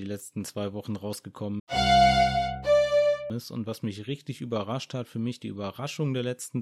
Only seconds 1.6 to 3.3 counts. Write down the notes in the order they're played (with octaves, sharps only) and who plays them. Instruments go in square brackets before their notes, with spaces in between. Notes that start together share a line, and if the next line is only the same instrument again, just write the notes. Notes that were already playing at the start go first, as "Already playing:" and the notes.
[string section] C2 F5 F#5
D5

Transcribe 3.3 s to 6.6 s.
ist und was mich richtig überrascht hat, für mich die Überraschung der letzten